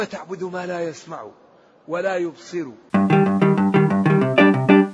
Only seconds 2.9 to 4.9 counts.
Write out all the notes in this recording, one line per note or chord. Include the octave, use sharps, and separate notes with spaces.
G2
D#3 G3
G2
D#3 G3
G2
D#3 G3
G2
D#3 G3
C3
G3 D4 G4 D5
C3
G3 D4 G4 D5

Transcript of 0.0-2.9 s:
تعبد ما لا يسمع ولا يبصر